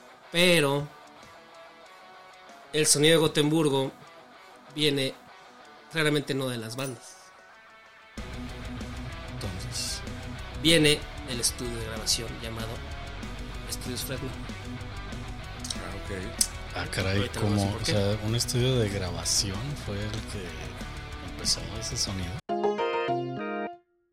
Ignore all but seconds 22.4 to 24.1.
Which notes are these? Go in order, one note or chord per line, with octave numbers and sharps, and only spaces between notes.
G#3 F4
G#4
F4 A#4 C5 D#5
A#4
C3 F4
G#3 D#4 A#4